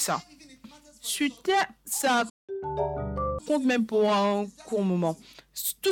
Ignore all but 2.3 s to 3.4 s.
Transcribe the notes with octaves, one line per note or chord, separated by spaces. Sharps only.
G4
D2 D3 A5
G#4 D5 E5 F#5 A#5
D2 B2 G3
C5 D6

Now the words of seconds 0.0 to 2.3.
ça. Ça